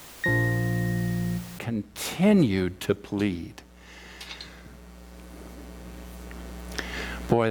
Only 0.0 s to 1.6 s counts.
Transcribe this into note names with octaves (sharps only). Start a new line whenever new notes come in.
A#1 F3 A#6